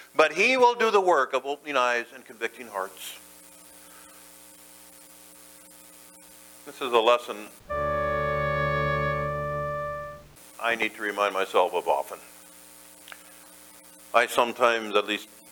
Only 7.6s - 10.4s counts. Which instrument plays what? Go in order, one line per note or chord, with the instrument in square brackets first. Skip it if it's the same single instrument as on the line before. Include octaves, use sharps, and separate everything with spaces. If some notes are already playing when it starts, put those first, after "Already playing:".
[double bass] D2 D3 [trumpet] C#5 [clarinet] D5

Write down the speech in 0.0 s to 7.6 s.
But he will do the work of opening eyes and convicting hearts. This is a lesson